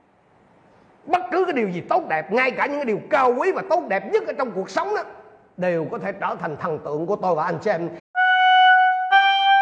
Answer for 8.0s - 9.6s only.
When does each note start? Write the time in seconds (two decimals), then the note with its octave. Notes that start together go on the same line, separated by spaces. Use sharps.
8.17 F#5
9.11 G5